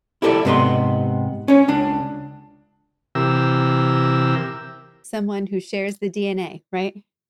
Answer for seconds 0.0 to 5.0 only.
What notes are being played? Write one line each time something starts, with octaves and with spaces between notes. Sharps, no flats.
E4 G4 A4 B4 D5
G#2 C3 B3 A4 D#5 C6
C#4 C#5
C#2 D4
C3 E3 G4 A#4 E6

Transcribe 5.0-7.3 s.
someone who shares the DNA, right?